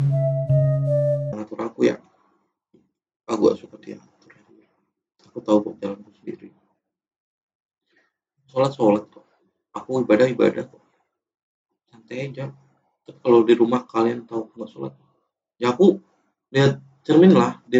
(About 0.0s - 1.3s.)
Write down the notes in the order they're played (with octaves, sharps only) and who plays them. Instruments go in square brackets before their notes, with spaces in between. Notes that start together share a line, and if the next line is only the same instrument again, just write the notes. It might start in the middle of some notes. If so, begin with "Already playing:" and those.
Already playing: [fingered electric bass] C#3
[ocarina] E5
[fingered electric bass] C#3 [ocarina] D#5
[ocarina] D5